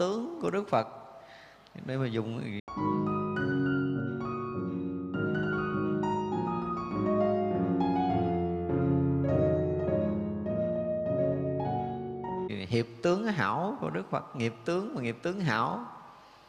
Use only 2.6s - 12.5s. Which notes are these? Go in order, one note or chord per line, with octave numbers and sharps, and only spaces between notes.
C#6
G#2 D#3 F#3 B5
D#6
F#2 C#3 F#3 F#6
F6
A#2 F#3
C#6
D#6
F#2 F3
G#2 D#3 F#3 F6
F#6
F6
C#6
D#6
G#2 D#3 F#3
A#5
A#2 F3 G#5
D#6
D#6
C#6
G#2 F#3 C#6
D#5
F5
F#2 F3
G#5
F#5
F2 F3 F5
F2 C#3 F3
C#5
F2 D#3 F#3 D#5
D#5
G#2 F3 C#5
A#2 F3 D#5
D#5
F2 C#3 F#3 D#5
C#5
D#5
G#5
A#2 F#3 F#5
F#3 A#5